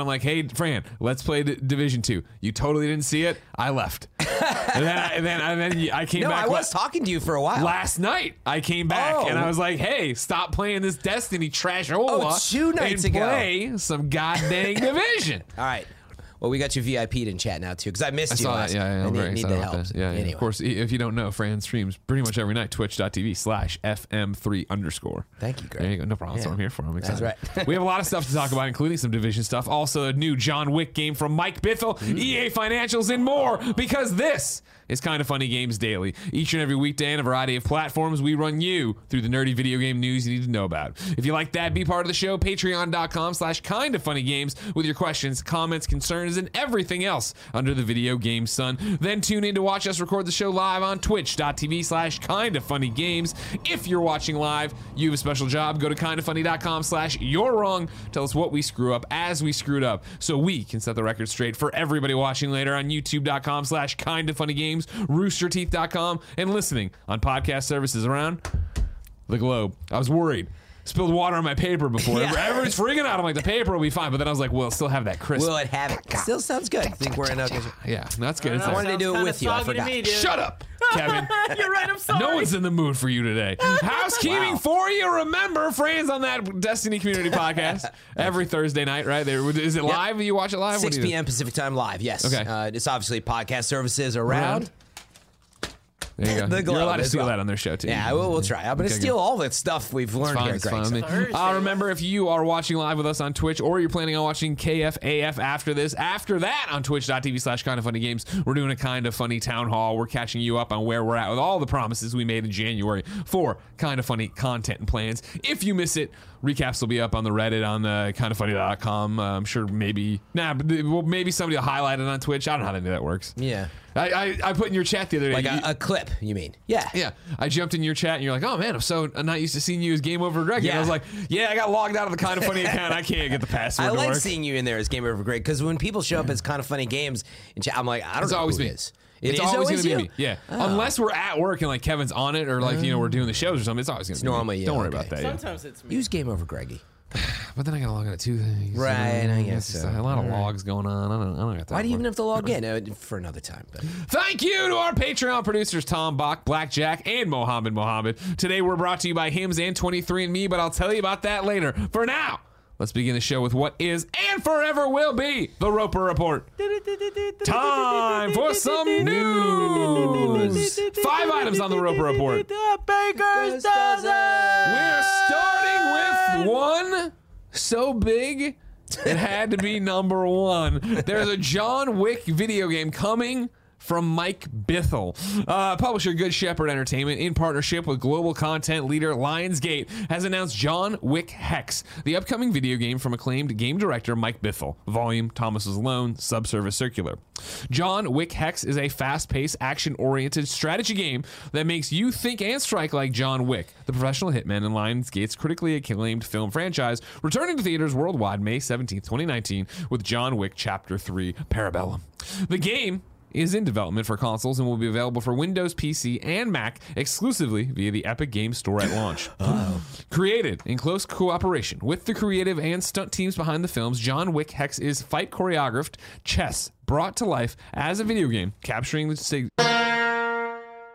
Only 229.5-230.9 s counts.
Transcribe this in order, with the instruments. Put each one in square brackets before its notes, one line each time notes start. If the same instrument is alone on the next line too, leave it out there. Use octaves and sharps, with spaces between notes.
[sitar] A#3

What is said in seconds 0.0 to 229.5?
I'm like, "Hey, Fran, let's play D- Division Two." You totally didn't see it. I left. and then, I, and then, and then I came No, back. I was la- talking to you for a while. Last night, I came back Oh. and I was like, "Hey, stop playing this Destiny trash Oh, two nights and ago. play some goddamn Division." All right. Well, we got you VIP'd in chat now too because I missed I you. saw last that. Yeah, yeah, I'm need, very need excited the about help. that. Yeah, yeah. Of course, if you don't know, Fran streams pretty much every night. Twitch.tv slash FM3 underscore. Thank you, Greg. There you go. No problem. That's what I'm here for. I'm That's right. we have a lot of stuff to talk about, including some division stuff. Also, a new John Wick game from Mike Bithell, Mm-hmm. EA Financials, and more. Because this is kind of funny games daily. Each and every weekday on a variety of platforms, we run you through the nerdy video game news you need to know about. If you like that, be part of the show. Patreon.com slash kind of funny games with your questions, comments, concerns, and everything else under the video game sun. Then tune in to watch us record the show live on twitch.tv slash kind of funny games. If you're watching live, you have a special job. Go to kindoffunny.com slash you're wrong. Tell us what we screw up as we screwed up so we can set the record straight for everybody watching later on youtube.com slash kind of funny games, roosterteeth.com, and listening on podcast services around the globe. I was worried. Spilled water on my paper before. Yeah. Everyone's freaking out. I'm like, the paper will be fine. But then I was like, well, it'll still have that crisp. Will it have it? Still sounds good. I think we're in a. yeah, that's good. It's I wanted to do it with you. I kinda soggy to forgot. me. Shut up, Kevin. You're right. I'm sorry. No one's in the mood for you today. Housekeeping Wow. for you. Remember, Fran's on that Destiny Community podcast every Thursday night, right? There is it live? You watch it live? 6 do you do? p.m. Pacific time live. Yes. Okay. Uh, it's obviously podcast services around. Around? There you go. The You're globe allowed to steal well. that on their show too. Yeah, we'll, we'll try. I'm going to Okay, steal good. all that stuff we've learned Fine, here, it's Greg. fine with me. So- Thursday. Uh, remember, if you are watching live with us on Twitch or you're planning on watching KFAF after this, after that on twitch.tv slash kind of funny games, we're doing a kind of funny town hall. We're catching you up on where we're at with all the promises we made in January for kind of funny content and plans. If you miss it, recaps will be up on the Reddit on the Kind kindoffunny.com. Uh, I'm sure maybe, nah, but well, maybe somebody will highlight it on Twitch. I don't know how they do that works. Yeah. I, I, I put in your chat the other day. Like a, a clip, you mean? Yeah. yeah, I jumped in your chat and you're like, "Oh man, I'm so I'm not used to seeing you as Game Over Greg." And I was like, "Yeah, I got logged out of the kind of funny account. I can't get the password I to like work." seeing you in there as Game Over Greg because when people show up as kind of funny games, in chat, I'm like, I don't It's know always who me. it is. It it's is always, always gonna be me. Yeah, Oh. unless we're at work and like Kevin's on it or like you know we're doing the shows or something. It's always gonna be normally me. you, Don't worry okay. about that. yeah. Sometimes it's me. Use Game Over Greggy. But then I gotta log on to two things. Right, I guess just so. A lot of All right. logs going on. I don't. I don't got that. Why do you even have to log in? Uh, for another time. But Thank you to our Patreon producers, Tom Bach, Blackjack, and Mohammed Mohammed. Today we're brought to you by Hims and 23andMe, but I'll tell you about that later. For now, let's begin the show with what is and forever will be the Roper Report. Time for some news. Five items on the Roper Report. Baker's We're starting with one so big, it had to be number one. There's a John Wick video game coming from Mike Bithell. Uh, publisher Good Shepherd Entertainment, in partnership with global content leader Lionsgate, has announced John Wick Hex, the upcoming video game from acclaimed game director Mike Bithell. Volume Thomas's Alone, Subsurface Circular. John Wick Hex is a fast paced, action oriented strategy game that makes you think and strike like John Wick, the professional hitman and Lionsgate's critically acclaimed film franchise, returning to theaters worldwide May 17, 2019, with John Wick Chapter 3 Parabellum. The game is in development for consoles and will be available for Windows, PC, and Mac exclusively via the Epic Games Store at launch. Created in close cooperation with the creative and stunt teams behind the films, John Wick Hex is fight choreographed chess brought to life as a video game, capturing the se-